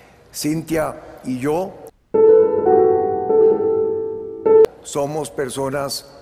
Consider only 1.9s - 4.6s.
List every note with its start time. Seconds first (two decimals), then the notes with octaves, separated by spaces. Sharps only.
2.14 A4
2.29 B4
2.43 A4
2.58 A4
2.66 F#4
2.72 G4
3.29 A4
3.41 G4
3.51 A4
4.46 A4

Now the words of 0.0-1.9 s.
Cintia y yo